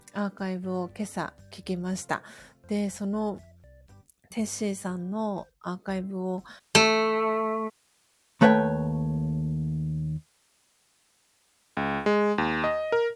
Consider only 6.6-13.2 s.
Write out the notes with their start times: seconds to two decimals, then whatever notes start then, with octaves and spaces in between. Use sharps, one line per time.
6.75 A3
8.41 D#2 A3 B4 C#5 D#5 G5
11.77 C#2
12.06 G#3
12.38 D#2
12.64 D#5
12.92 A#4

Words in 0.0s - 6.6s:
アーカイブを今朝聞きました。で、そのテッシーさんのアーカイブを